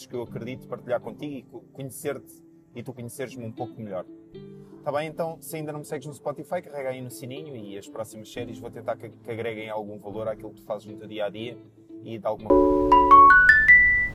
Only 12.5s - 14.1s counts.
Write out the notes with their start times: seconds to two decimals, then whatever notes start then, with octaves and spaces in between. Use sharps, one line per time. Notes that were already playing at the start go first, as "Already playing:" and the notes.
Already playing: D4 F#4 A4 C#5 B5
12.92 B5
13.11 C#6
13.30 F#6
13.49 A6
13.68 B6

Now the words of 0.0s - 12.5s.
que eu acredito, partilhar contigo e conhecer-te e tu conheceres-me um pouco melhor. Está bem? Então, se ainda não me segues no Spotify, carrega aí no sininho e as próximas séries vou tentar que, que agreguem algum valor àquilo que tu fazes no teu dia a dia e de alguma